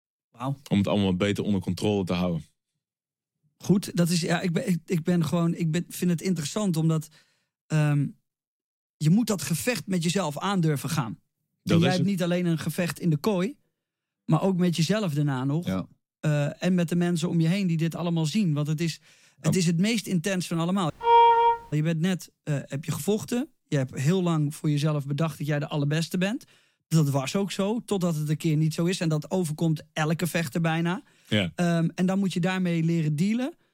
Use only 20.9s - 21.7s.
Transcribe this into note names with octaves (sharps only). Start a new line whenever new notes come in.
A#4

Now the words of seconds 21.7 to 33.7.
Je bent net, eh, heb je gevochten. Je hebt heel lang voor jezelf bedacht dat jij de allerbeste bent. Dat was ook zo, totdat het een keer niet zo is. En dat overkomt elke vechter bijna. Ja. Ehm, en dan moet je daarmee leren dealen.